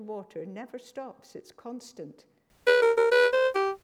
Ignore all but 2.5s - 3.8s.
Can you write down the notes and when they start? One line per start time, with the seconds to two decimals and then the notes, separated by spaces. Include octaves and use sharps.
2.67 B4
2.82 A#4
2.97 A#4
3.12 B4
3.33 C5
3.55 G4